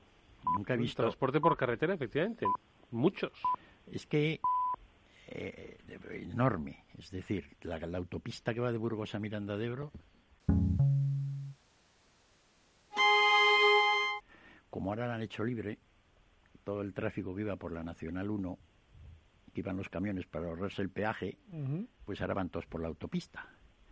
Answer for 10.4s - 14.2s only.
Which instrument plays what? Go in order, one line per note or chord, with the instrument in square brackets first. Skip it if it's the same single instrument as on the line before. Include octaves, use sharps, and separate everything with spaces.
[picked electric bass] D1 F2 G#3 C#4
C#3
[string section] G#4 [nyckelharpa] C6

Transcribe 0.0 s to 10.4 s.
Nunca he visto... Transporte por carretera, efectivamente. Muchos. Es que eh, enorme. Es decir, la, la autopista que va de Burgos a Miranda de Ebro,